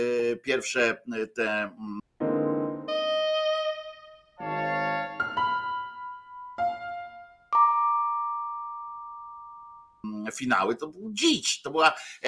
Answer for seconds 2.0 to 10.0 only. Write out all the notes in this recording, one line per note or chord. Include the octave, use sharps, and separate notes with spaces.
D3 E3 G#3 A#3 C4 D#4
D#5
G#1 C#5 F5 A5
F6
B5
F5
A#5 D6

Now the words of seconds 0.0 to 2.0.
e, pierwsze te